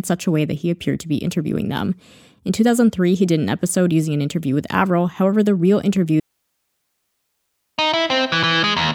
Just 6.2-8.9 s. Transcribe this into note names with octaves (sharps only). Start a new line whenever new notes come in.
D#4
E4
C4
E3
E3
G#3
D#2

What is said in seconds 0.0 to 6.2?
such a way that he appeared to be interviewing them. In 2003, he did an episode using an interview with Avril, however, the real interview